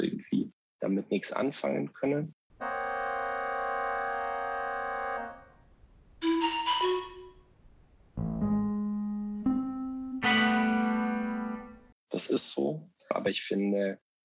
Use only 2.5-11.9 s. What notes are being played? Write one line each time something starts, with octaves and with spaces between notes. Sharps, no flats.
A#3 C4 C5 C#5 D#5 F#5
E4
A#5
B5
F#4
A1
G#3
C4
G3 A3 B3 F#5 B5